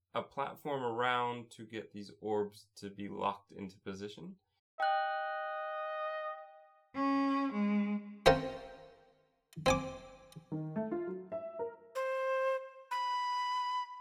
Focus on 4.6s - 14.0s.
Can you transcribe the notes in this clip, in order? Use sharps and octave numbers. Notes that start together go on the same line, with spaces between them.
D#5 G5 F#6
C#4
G#3
C4 C#4 A#4 F5 G5 A5
C4 G#5 D6
D#3
A3
F4
F#3
E5
A#4
C5
B5